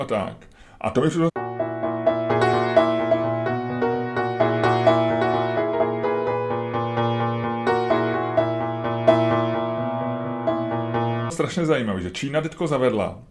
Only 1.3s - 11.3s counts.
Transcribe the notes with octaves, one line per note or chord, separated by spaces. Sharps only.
A#2 F#4
A#2 E4
A#2 E4
A#2 E4
A#2 G#4
F#4
A#2
A#2 E4
A#2
E4
A#2
B2 F#4
B2
F#4 A#4
B2
A#2 F#4
A#2 E4 G#4
A#2 F#4
A#2 E4
A#2
F#4
A#2
A#2 E4 G#4
A#4
A#2 E4 G#4
A#2 G#4 B4
A#2 G#4 B4
A#2
A#2
A#2
A#2
A#2
A#2 F#4 A#4
A#2 E4 G#4
A#2 F#4
A#2 E4
A#2
A#2
A#2 E4
A#2
A#2
B2
B2
B2
A#2 E4
A#2
A#2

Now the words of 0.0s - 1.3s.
tak. A to mi přišlo